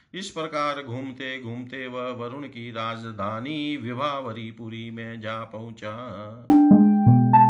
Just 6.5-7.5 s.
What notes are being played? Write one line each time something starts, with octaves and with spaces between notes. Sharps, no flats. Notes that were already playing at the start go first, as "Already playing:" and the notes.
Already playing: D4 G5
G#3
B2
A5